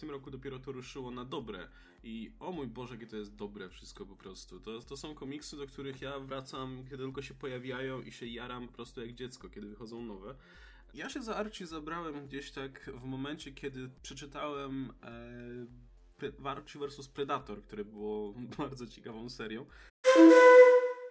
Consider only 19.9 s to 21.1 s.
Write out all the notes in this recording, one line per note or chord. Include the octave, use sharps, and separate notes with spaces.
C5
E4
B4